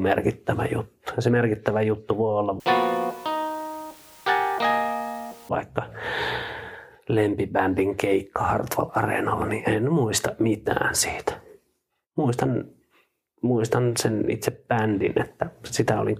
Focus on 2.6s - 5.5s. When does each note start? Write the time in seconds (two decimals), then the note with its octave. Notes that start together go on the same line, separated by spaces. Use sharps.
2.66 F3 A#3 B3 F#4 A5
3.26 D#4
4.26 G4 A#4 F#5 G#5 A5
4.60 A#3 D#5 G#5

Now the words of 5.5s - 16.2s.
vaikka lempibändin keikka Hartwall Areenalla, niin en muista mitään siitä. Muistan, muistan sen itse bändin, että sitä olin